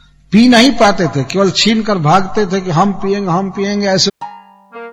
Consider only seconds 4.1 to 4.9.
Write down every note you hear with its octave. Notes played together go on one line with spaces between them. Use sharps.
G3 G#5 A#5
A#3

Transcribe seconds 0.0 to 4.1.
पी नहीं पाते थे, केवल छीन कर भागते थे कि हम पिएँगे हम पिएँगे ऐसे